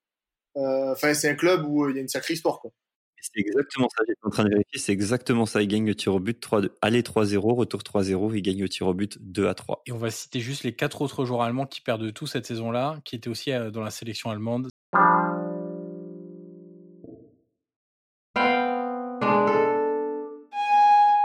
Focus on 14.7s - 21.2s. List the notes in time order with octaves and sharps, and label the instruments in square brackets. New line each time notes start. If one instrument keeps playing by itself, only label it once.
[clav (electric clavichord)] F3 G3 D4
[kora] B3 C4 F5 G5
G#3 D4
A4
[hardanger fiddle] G#5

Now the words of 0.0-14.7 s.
Euh, Enfin, c'est un club où euh, il y a une sacrée histoire, quoi. C'est exactement ça, j'étais en train de vérifier, c'est exactement ça. Il gagne le tir au but 3 aller 3-0, retour 3-0, il gagne au tir au but 2 à 3. Et on va citer juste les quatre autres joueurs allemands qui perdent tout cette saison-là, qui étaient aussi euh, dans la sélection allemande.